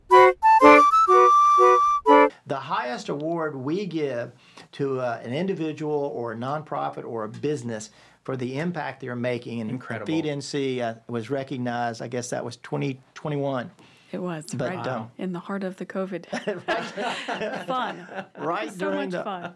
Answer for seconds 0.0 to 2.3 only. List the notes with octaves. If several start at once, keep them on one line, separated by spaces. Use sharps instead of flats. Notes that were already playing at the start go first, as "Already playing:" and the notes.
F#4 C5 B5
A5
D4 A4 C5 C6
D6
E6
F#4 B4 D6
F#4 B4
D4 A4 C5 B5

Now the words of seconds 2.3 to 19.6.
the highest award we give to uh, an individual or a nonprofit or a business for the impact they're making. And Incredible. Feed NC uh, was recognized. I guess that was 2021. It was But, right in the heart of the COVID. Fun. right So during much the fun.